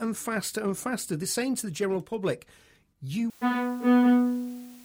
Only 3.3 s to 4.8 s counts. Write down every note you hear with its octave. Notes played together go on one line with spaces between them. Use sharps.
B3
B3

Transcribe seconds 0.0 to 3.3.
and faster and faster. They're saying to the general public, you